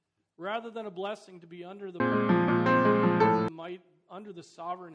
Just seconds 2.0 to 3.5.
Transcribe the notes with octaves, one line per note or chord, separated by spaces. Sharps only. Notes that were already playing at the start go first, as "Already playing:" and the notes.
Already playing: A#2 C4 G#4
G#3
F3
A#2
C4
G#3
F3
A2 A4